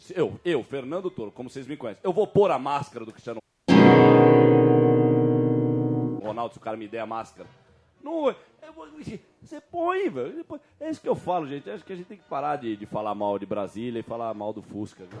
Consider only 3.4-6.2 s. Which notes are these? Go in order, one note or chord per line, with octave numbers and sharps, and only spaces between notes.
B2 D3 D#3 G#3 C4 C#4